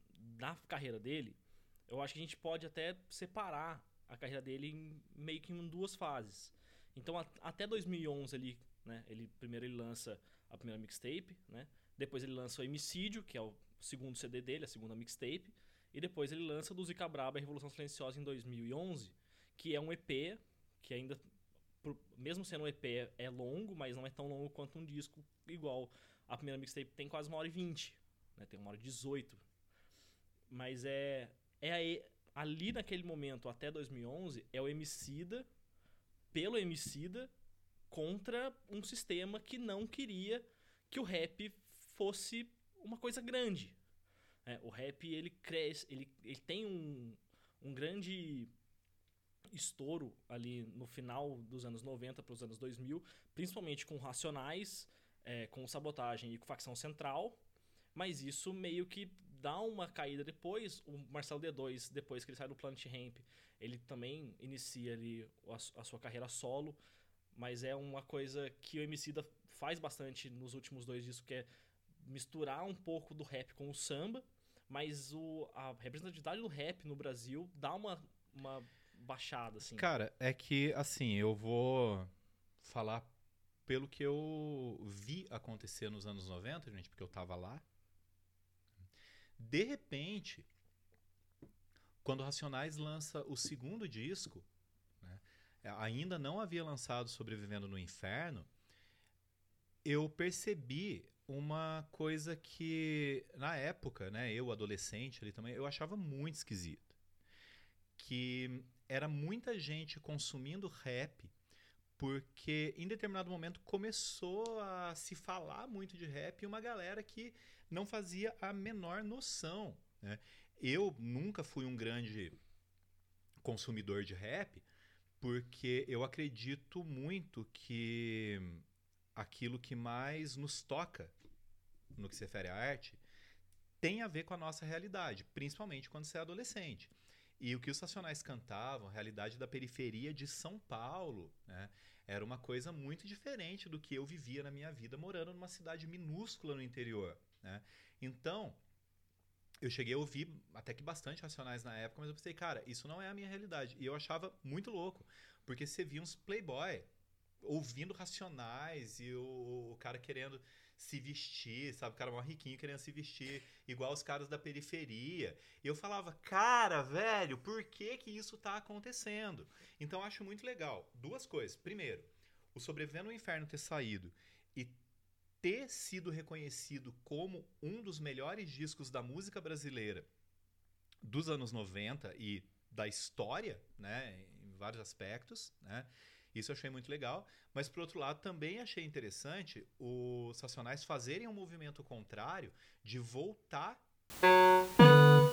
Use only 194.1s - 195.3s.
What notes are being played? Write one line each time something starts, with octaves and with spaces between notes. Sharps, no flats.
F#3
D3 B3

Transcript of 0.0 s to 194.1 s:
da carreira dele, eu acho que a gente pode até separar a carreira dele em, meio que em duas fases. Então a- até 2011 ali, né, ele primeiro ele lança a primeira mixtape, né? Depois ele lança o Emicídio, que é o segundo CD dele, a segunda mixtape, e depois ele lança do Zica Braba a Revolução Silenciosa em 2011, que é um EP que ainda mesmo sendo um EP, é longo, mas não é tão longo quanto um disco igual. A primeira mixtape tem quase uma hora e vinte, né? Tem uma hora e dezoito. Mas é, é aí- ali naquele momento, até 2011, é o Emicida, pelo Emicida, contra um sistema que não queria que o rap fosse uma coisa grande. É, o rap, ele cresce, ele, ele tem um, um grande estouro ali no final dos anos 90 para os anos 2000, principalmente com Racionais, é, com Sabotagem e com Facção Central, mas isso meio que dá uma caída depois. O Marcelo D2, depois que ele sai do Planet Ramp, ele também inicia ali a, a sua carreira solo, mas é uma coisa que o Emicida faz bastante nos últimos dois discos, que é misturar um pouco do rap com o samba, mas o, a representatividade do rap no Brasil dá uma, uma baixada, assim. Cara, é que, assim, eu vou falar pelo que eu vi acontecer nos anos 90, gente, porque eu tava lá. De repente, quando o Racionais lança o segundo disco, ainda não havia lançado Sobrevivendo no Inferno, eu percebi uma coisa que, na época, né, eu, adolescente ali também, eu achava muito esquisito. Que era muita gente consumindo rap porque em determinado momento começou a se falar muito de rap e uma galera que não fazia a menor noção. Né? Eu nunca fui um grande consumidor de rap porque eu acredito muito que aquilo que mais nos toca no que se refere à arte tem a ver com a nossa realidade, principalmente quando você é adolescente. E o que os Nacionais cantavam, a realidade da periferia de São Paulo, né, era uma coisa muito diferente do que eu vivia na minha vida morando numa cidade minúscula no interior. Né? Então, eu cheguei a ouvir até que bastante Racionais na época, mas eu pensei, cara, isso não é a minha realidade. E eu achava muito louco, porque você via uns playboy ouvindo Racionais e o, o cara querendo se vestir, sabe? O cara mó riquinho querendo se vestir igual os caras da periferia. E eu falava, cara, velho, por que que isso tá acontecendo? Então acho muito legal. Duas coisas. Primeiro, o Sobrevivendo ao Inferno ter saído e ter sido reconhecido como um dos melhores discos da música brasileira dos anos 90 e da história, né, em vários aspectos, né? Isso eu achei muito legal. Mas, por outro lado, também achei interessante os Racionais fazerem um movimento contrário de voltar